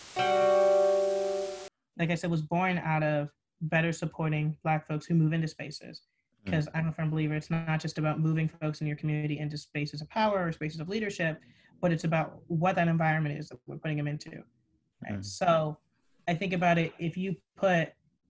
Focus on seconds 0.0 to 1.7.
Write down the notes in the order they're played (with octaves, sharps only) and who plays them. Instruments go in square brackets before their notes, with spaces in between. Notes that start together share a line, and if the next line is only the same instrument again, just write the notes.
[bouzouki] G3 F#4